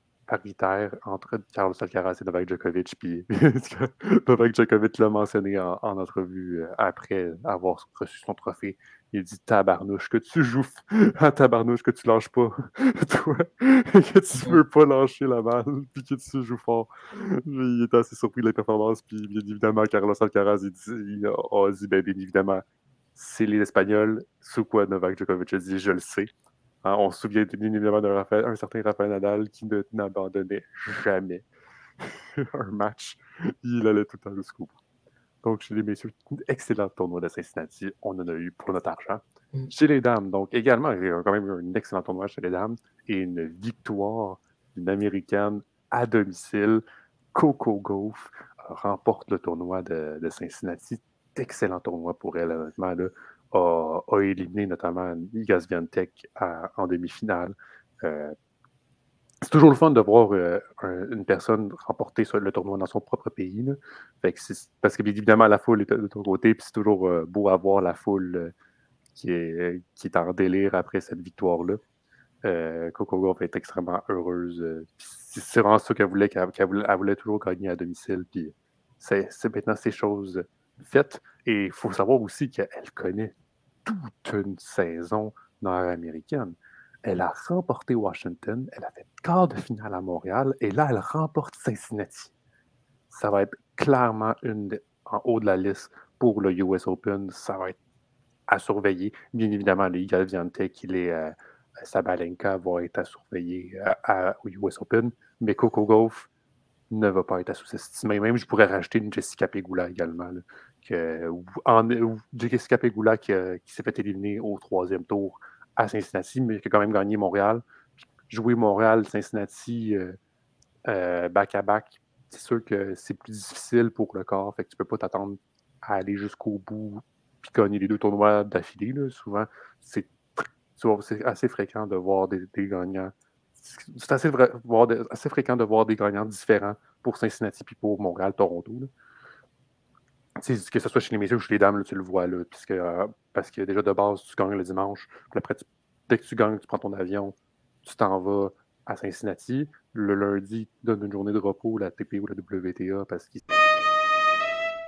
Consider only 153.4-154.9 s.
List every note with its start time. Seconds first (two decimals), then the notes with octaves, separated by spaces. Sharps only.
153.51 D#5
153.80 D#5
154.40 E5